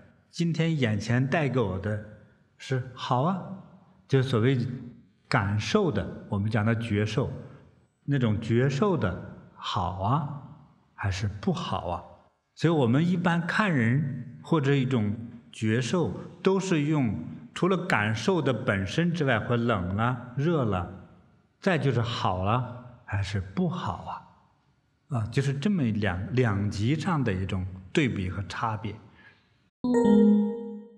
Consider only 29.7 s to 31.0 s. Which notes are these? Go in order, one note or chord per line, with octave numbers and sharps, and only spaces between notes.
B3
A#4
G#3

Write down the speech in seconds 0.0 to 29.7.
今天眼前带给我的是好啊，就所谓感受的，我们讲的觉受，那种觉受的好啊，还是不好啊？所以我们一般看人。或者一种觉受，都是用除了感受的本身之外，或冷了、热了，再就是好了还是不好啊？啊，就是这么两两极上的一种对比和差别。